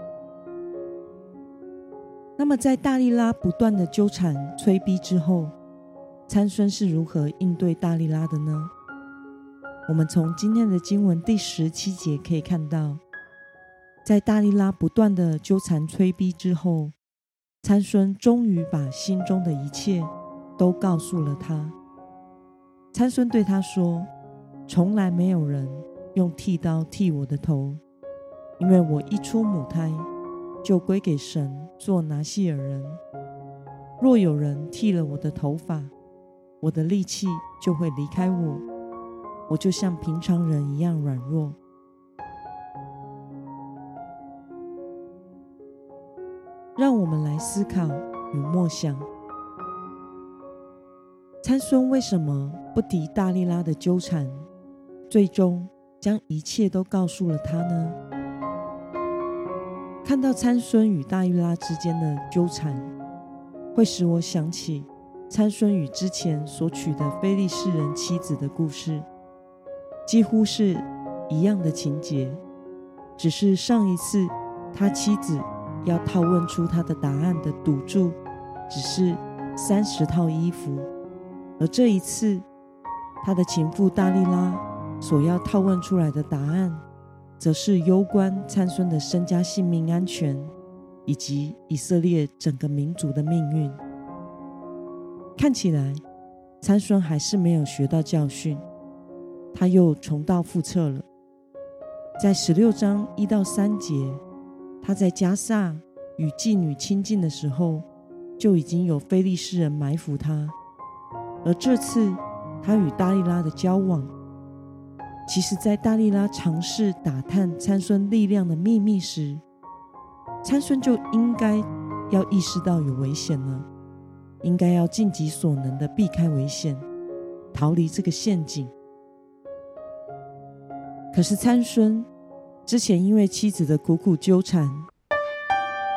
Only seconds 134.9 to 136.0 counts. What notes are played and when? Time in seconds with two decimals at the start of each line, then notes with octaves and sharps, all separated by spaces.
135.11 D5
135.50 G5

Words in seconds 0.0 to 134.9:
那么，在大力拉不断的纠缠催逼之后，参孙是如何应对大力拉的呢？我们从今天的经文第十七节可以看到，在大利拉不断的纠缠催逼之后，参孙终于把心中的一切都告诉了他。参孙对他说：“从来没有人用剃刀剃我的头，因为我一出母胎就归给神做拿细耳人。若有人剃了我的头发，我的力气就会离开我。”我就像平常人一样软弱。让我们来思考与默想：参孙为什么不敌大利拉的纠缠，最终将一切都告诉了他呢？看到参孙与大利拉之间的纠缠，会使我想起参孙与之前所娶的非利士人妻子的故事。几乎是一样的情节，只是上一次他妻子要套问出他的答案的赌注，只是三十套衣服，而这一次他的情妇大利拉所要套问出来的答案，则是攸关参孙的身家性命安全，以及以色列整个民族的命运。看起来参孙还是没有学到教训。他又重蹈覆辙了。在十六章一到三节，他在加萨与妓女亲近的时候，就已经有非利士人埋伏他。而这次他与大利拉的交往，其实，在大利拉尝试打探参孙力量的秘密时，参孙就应该要意识到有危险了，应该要尽己所能的避开危险，逃离这个陷阱。可是参孙之前因为妻子的苦苦纠缠，